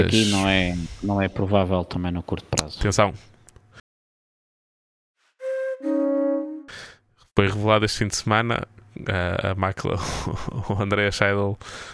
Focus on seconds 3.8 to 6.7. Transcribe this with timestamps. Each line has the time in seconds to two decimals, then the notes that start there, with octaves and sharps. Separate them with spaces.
5.41 C5
5.83 C#4 D#4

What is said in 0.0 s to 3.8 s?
aqui, não é, não é provável também no curto prazo. Atenção,